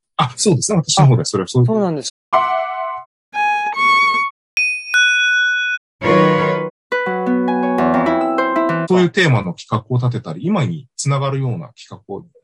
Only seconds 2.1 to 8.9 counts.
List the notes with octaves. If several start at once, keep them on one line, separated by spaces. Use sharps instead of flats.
E5 F#5 C6 D6
G#5
C#6
D#7
F#6
D#3 F#3 F4 A#4 B4 C#5
B4
F#3
B3
G#5
C#5
E2
F2
E4
E6
C5
E4
E3